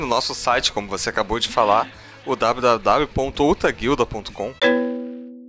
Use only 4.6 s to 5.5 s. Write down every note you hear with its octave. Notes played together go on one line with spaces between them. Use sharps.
B3 E4 B4 C#5